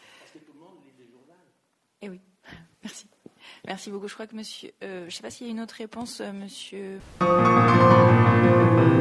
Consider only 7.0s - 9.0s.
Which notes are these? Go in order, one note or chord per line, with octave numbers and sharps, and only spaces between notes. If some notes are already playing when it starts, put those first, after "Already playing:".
F3 C#6 D#6
A#2
C#6 D#6
A#2
C6 D6
F3
C6
F3 B5 C#6
A#2
A#2
F3
E3
C3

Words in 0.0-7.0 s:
Parce que tout le monde lit les journaux. Eh oui, merci. Merci beaucoup. Je crois que monsieur. Euh, je ne sais pas s'il y a une autre réponse, euh, monsieur